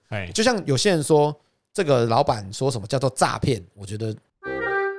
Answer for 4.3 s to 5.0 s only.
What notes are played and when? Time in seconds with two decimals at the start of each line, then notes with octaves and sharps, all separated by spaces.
4.44 C2 G4
4.61 A#4
4.65 G4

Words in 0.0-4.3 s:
哎，就像有些人说这个老板说什么叫做诈骗，我觉得